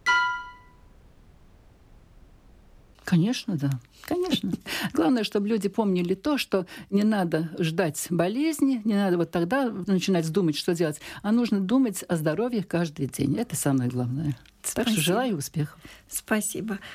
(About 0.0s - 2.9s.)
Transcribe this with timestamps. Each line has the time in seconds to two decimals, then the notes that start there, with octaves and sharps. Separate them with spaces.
0.06 B5 F6 B6